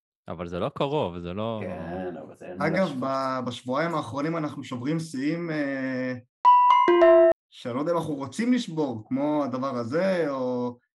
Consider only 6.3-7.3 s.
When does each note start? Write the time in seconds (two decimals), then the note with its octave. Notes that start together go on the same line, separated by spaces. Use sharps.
6.45 B5
6.70 C6
6.88 F4
7.02 E5